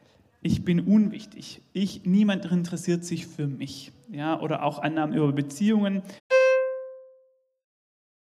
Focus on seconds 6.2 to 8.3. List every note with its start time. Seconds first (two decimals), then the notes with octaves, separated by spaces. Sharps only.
6.31 C5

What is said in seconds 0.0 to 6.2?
ich bin unwichtig, ich, niemand interessiert sich für mich. Ja, oder auch Annahmen über Beziehungen,